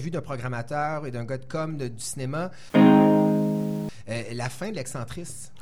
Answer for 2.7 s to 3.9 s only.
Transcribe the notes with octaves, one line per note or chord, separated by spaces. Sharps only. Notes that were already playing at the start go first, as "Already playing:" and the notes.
D#3 G#3 C4 D#4